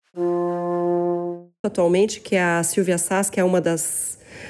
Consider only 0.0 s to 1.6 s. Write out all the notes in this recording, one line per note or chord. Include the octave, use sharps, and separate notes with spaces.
F3 F4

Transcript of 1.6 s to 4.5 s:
atualmente, que é a Silvia Sass, que é uma das